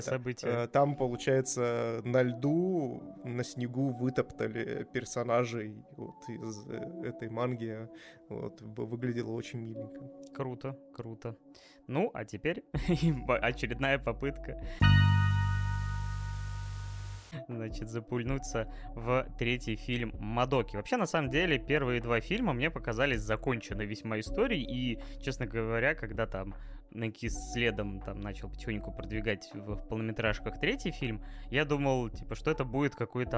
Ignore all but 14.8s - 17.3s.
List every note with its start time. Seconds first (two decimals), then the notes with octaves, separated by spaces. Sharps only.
14.81 G1 A#5 D#6 F#6 A#6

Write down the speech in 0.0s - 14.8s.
события. Э, там, получается, на льду, на снегу вытоптали персонажей вот из э, этой манги. Вот, выглядело очень миленько. Круто, круто. Ну, а теперь очередная попытка,